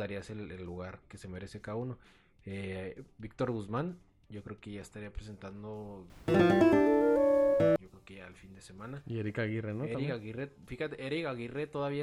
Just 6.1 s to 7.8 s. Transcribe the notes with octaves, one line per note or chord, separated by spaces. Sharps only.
E3 F4
G3
F3
G3
E4
D4 G4
A4
A#4
C#5
E3 D5